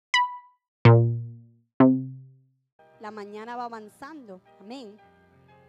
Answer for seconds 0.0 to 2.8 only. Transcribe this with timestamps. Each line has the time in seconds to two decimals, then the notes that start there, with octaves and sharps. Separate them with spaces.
0.14 B5
0.85 A#2
1.80 C3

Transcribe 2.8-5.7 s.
la mañana va avanzando. Amén.